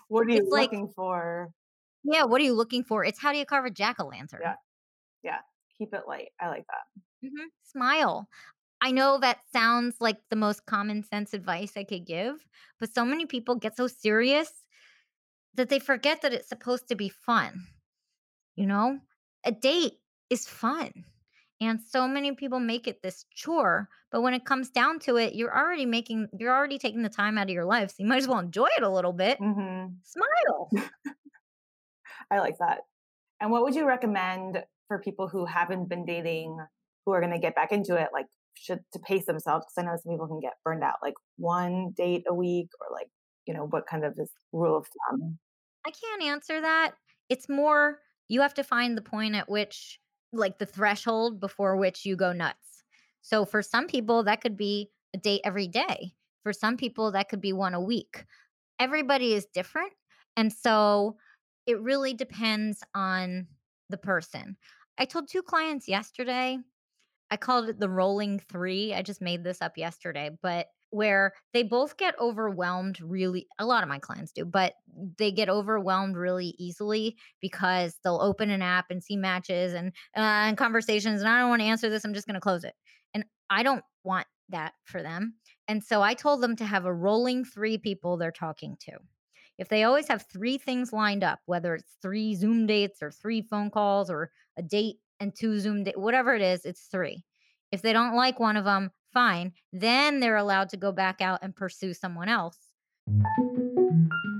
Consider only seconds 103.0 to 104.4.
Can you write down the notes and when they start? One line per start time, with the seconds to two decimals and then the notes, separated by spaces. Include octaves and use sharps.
103.07 G#2
103.25 A5
103.38 B3
103.57 B3
103.77 F#4
103.90 E3
104.11 F6
104.24 G#3